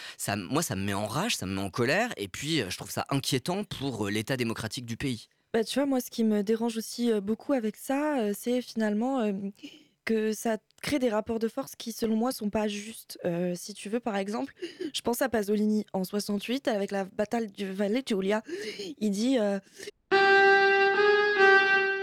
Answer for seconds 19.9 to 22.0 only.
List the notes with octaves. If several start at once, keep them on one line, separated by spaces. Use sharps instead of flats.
G4
G#4
G4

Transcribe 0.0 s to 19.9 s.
ça, moi, ça me met en rage, ça me met en colère, et puis euh, je trouve ça inquiétant pour l'état démocratique du pays. Bah, tu vois, moi, ce qui me dérange aussi beaucoup avec ça, c'est finalement que ça crée des rapports de force qui, selon moi, sont pas justes. Si tu veux, par exemple, je pense à Pasolini en 68 avec la bataille du Valle Giulia. Il dit.